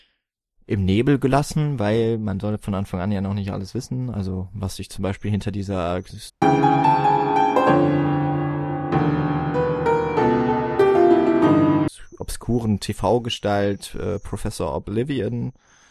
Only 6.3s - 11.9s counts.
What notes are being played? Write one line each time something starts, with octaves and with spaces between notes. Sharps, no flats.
D2 C#3 E3 G5
G#5
A5
G#5
G5
C5
G1 F2 D3 C#5
E1 D#2 D3
B4
A#4
C#2 B2 A4
A4
G4
F4
E4
E4
A1 G2 D3 D#4